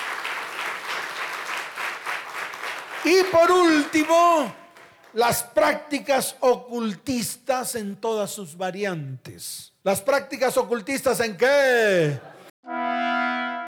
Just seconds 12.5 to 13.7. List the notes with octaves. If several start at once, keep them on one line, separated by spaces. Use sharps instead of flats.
B3 E4 F5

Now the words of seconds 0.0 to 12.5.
Y por último, las prácticas ocultistas en todas sus variantes. Las prácticas ocultistas en qué?